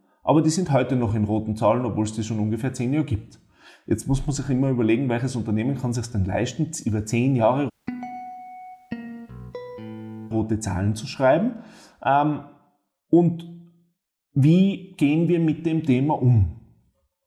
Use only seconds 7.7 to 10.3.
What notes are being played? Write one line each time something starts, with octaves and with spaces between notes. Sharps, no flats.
B3
F#5
A#3
B1
B4
A2